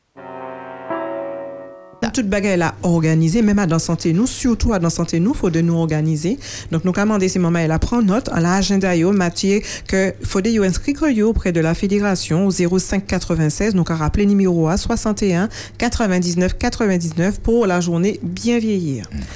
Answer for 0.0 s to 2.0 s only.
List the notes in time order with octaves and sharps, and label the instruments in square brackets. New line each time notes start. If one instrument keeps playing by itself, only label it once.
[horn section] F#2 C3
[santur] F#3 A#5 D6 [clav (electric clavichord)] E4